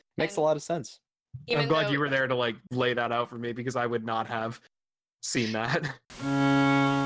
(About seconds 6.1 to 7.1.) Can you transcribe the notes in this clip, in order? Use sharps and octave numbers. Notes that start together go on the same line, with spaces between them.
C#3 C#4